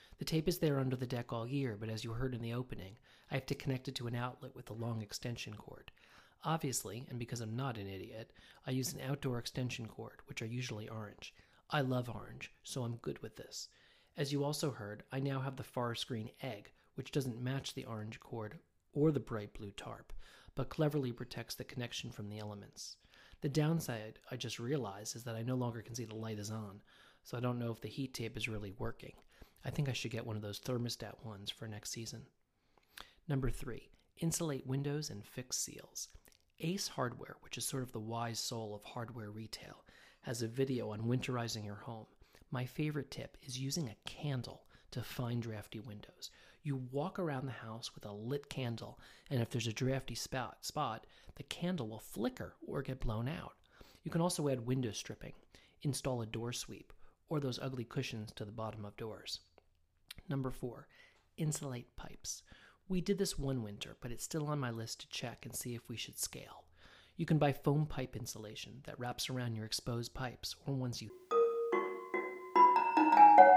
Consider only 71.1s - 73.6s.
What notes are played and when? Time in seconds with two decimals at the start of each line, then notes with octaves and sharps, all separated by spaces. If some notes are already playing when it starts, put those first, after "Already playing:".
Already playing: F#4
71.31 A#4 D#6
71.72 F#4 C#6
72.14 F#4
72.55 F#4 B5
72.76 A#5
72.97 D#4 A#5
73.12 A#5
73.17 G#5
73.38 C#5 F#5